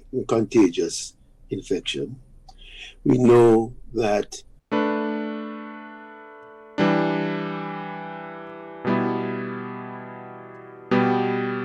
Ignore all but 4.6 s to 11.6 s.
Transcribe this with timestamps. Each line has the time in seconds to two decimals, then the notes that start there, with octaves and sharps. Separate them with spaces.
4.72 A3 D4 B4
6.78 E3 G3 D4
8.85 B2 G3 B3 E4
10.91 B2 G3 B3 G4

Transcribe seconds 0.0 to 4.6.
contagious infection. We know that